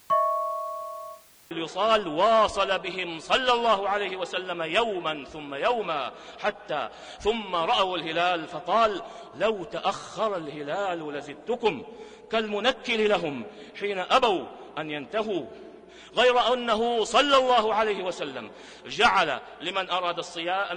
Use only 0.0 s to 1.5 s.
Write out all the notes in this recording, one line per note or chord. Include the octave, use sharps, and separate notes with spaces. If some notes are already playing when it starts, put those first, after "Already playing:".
D#5 E5 C#6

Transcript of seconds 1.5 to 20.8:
الوصال واصل بهم صلى الله عليه وسلم يوما ثم يوما حتى ثم رأوا الهلال فقال لو تأخر الهلال لزدتكم كالمنكل لهم حين أبوا أن ينتهوا. غير أنه صلى الله عليه وسلم جعل لمن أراد الصيام